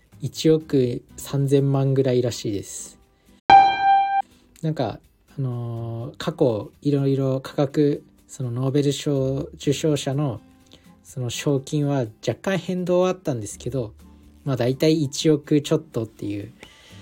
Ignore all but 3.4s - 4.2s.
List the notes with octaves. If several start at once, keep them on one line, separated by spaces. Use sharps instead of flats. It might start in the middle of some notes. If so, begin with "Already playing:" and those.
G5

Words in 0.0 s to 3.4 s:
1億3000万ぐらいらしいです。